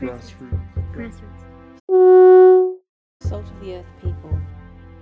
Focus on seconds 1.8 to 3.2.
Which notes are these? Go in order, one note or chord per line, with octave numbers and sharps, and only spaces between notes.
F#4